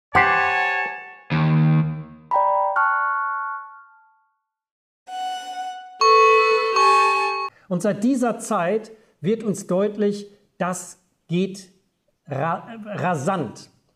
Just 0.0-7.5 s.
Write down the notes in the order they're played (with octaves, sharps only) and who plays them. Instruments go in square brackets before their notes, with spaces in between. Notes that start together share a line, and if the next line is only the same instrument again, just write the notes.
[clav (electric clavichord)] G4 C5 [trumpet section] C#5 G#5 A5 [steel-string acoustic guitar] F#5
[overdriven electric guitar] D#2
[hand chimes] D5 G5 A#5 B5
A5 C#6 F6 F#6
[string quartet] F#5
[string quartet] A4 B4 [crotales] C#6
[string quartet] G4 A4 G#5 [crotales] C#6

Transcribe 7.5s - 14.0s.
Und seit dieser Zeit wird uns deutlich, das geht ra rasant.